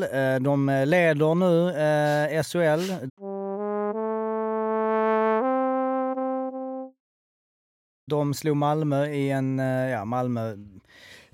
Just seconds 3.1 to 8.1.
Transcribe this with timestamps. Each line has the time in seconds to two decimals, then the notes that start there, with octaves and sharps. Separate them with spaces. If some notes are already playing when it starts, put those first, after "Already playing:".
3.20 G3
3.57 G#3
3.94 A3
5.41 C4
6.16 C4
6.52 C4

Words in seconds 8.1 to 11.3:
De slog Malmö i en, eh, ja Malmö